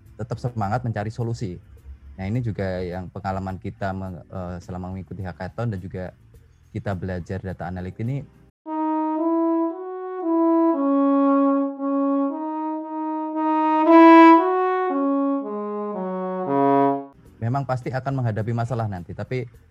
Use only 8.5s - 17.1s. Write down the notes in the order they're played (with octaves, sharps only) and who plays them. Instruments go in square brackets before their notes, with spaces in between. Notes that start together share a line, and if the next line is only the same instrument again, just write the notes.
[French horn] D#4
E4
F#4
E4
C#4
C#4
D#4
D#4
D#4
E4
F#4
C#4
G#3
F#3
C#3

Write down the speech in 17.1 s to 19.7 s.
memang pasti akan menghadapi masalah nanti. Tapi